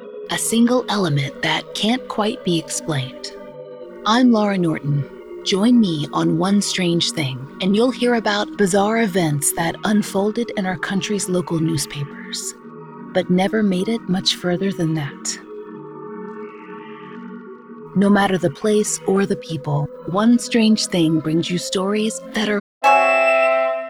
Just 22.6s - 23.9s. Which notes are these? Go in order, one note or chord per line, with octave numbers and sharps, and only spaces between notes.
C4 F#4 C#5 E5 G#5 E7